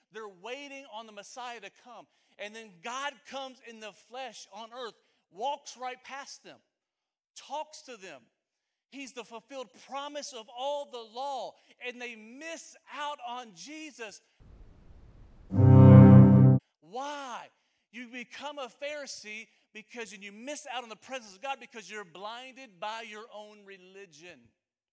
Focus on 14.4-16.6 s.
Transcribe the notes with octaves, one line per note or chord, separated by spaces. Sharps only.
G2 C3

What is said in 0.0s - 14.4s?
They're waiting on the Messiah to come. And then God comes in the flesh on earth, walks right past them, talks to them. He's the fulfilled promise of all the law, and they miss out on Jesus.